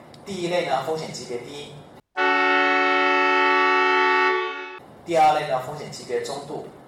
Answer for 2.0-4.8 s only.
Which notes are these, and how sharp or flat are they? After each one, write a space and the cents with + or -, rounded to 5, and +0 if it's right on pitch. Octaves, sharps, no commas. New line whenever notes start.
C#4 +40 F#4 +0 A4 +0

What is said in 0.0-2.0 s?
第一类呢风险级别低，